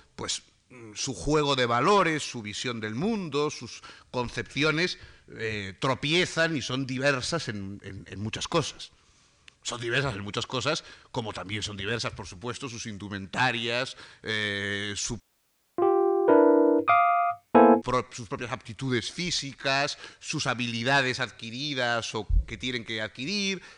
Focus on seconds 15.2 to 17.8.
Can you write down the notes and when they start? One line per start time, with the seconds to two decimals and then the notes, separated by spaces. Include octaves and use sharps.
15.78 F4 G4
16.28 D4 E4 A#4 B4
16.88 F5 D6 D#6
17.55 A#3 B3 E4 A4 C5 G#5